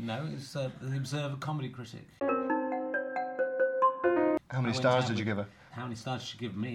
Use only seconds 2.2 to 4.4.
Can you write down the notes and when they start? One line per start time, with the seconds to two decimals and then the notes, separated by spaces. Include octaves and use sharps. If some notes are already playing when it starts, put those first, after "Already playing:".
2.21 C#4
2.28 C4 A#4
2.50 D#4
2.72 F#5
2.94 C#5
3.16 F#5
3.39 C5
3.60 C5
3.82 C6
4.04 F4 C5
4.16 D#4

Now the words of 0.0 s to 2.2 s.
No, it's uh, the Observer comedy critic.